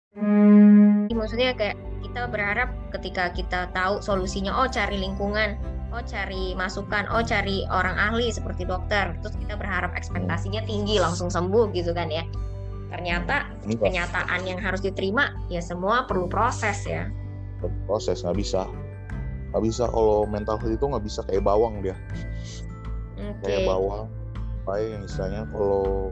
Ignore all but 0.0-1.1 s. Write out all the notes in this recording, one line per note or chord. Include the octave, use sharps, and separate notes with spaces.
G#3